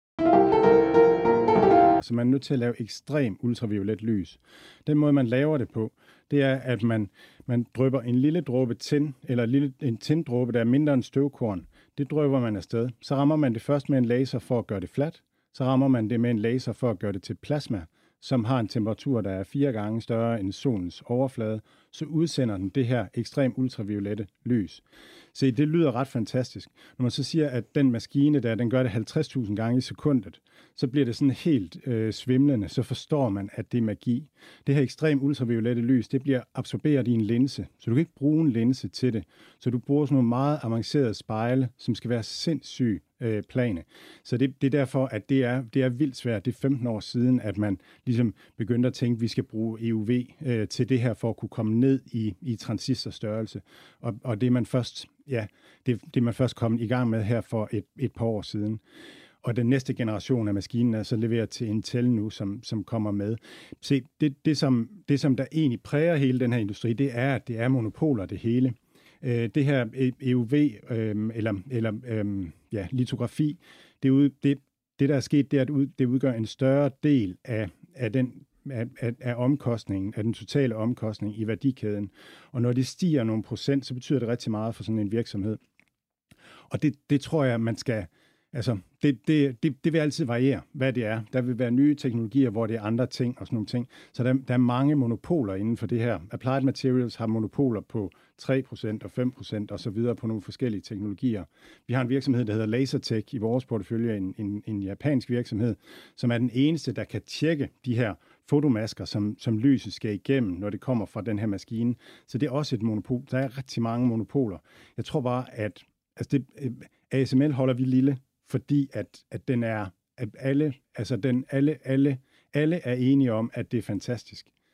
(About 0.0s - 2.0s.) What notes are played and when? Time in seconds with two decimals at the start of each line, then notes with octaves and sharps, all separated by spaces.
0.19 E4
0.25 F4
0.33 C2 G4
0.52 A4
0.63 C2 A#4
0.94 F3 A#4
1.25 A#2 A#4
1.48 A4
1.55 C2
1.63 G4
1.71 F4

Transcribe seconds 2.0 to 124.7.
Så man er nødt til at lave ekstrem ultraviolet lys. Den måde, man laver det på, det er, at man, man drøber en lille dråbe tin, eller en, lille, en tindråbe, der er mindre end støvkorn. Det drøber man afsted. Så rammer man det først med en laser for at gøre det fladt. Så rammer man det med en laser for at gøre det til plasma som har en temperatur, der er fire gange større end solens overflade, så udsender den det her ekstrem ultraviolette lys. Se, det lyder ret fantastisk. Når man så siger, at den maskine der, den gør det 50.000 gange i sekundet, så bliver det sådan helt øh, svimlende, så forstår man, at det er magi. Det her ekstrem ultraviolette lys, det bliver absorberet i en linse, så du kan ikke bruge en linse til det. Så du bruger sådan nogle meget avancerede spejle, som skal være sindssygt øh, plane. Så det, det er derfor, at det er, det er vildt svært. Det er 15 år siden, at man ligesom begyndte at tænke, at vi skal bruge EUV øh, til det her for at kunne komme ned i, i transistorstørrelse. Og, og det er man først, ja, det, det er man først kommet i gang med her for et, et par år siden. Og den næste generation af maskinen er så leveret til Intel nu, som, som kommer med. Se, det, det, som, det som der egentlig præger hele den her industri, det er, at det er monopoler det hele. Øh, det her EUV, øh, eller, eller øh, ja, litografi, det, ud, det, det der er sket, det er, at det udgør en større del af, af den af, af, af omkostningen, af den totale omkostning i værdikæden. Og når det stiger nogle procent, så betyder det rigtig meget for sådan en virksomhed. Og det, det tror jeg, man skal, Altså, det, det, det, det vil altid variere, hvad det er. Der vil være nye teknologier, hvor det er andre ting og sådan nogle ting. Så der, der er mange monopoler inden for det her. Applied Materials har monopoler på 3% og 5% og så videre på nogle forskellige teknologier. Vi har en virksomhed, der hedder Lasertech i vores portefølje, en, en, en japansk virksomhed, som er den eneste, der kan tjekke de her fotomasker, som, som lyset skal igennem, når det kommer fra den her maskine. Så det er også et monopol. Der er rigtig mange monopoler. Jeg tror bare, at altså det, ASML holder vi lille fordi at, at den er, at alle, altså den, alle, alle, alle er enige om, at det er fantastisk.